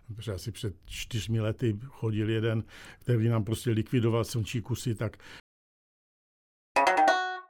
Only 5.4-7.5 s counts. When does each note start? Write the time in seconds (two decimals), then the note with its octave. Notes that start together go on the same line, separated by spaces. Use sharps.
6.76 C#3
6.87 F#3
6.97 D#3
7.08 F#4